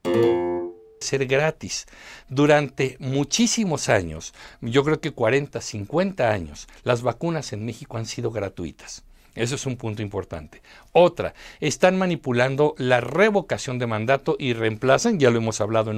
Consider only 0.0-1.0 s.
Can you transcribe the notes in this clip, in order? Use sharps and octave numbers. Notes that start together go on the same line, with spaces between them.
F2
A#2
F2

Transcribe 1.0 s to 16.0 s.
ser gratis. Durante muchísimos años, yo creo que 40, 50 años, las vacunas en México han sido gratuitas. Eso es un punto importante. Otra, están manipulando la revocación de mandato y reemplazan, ya lo hemos hablado en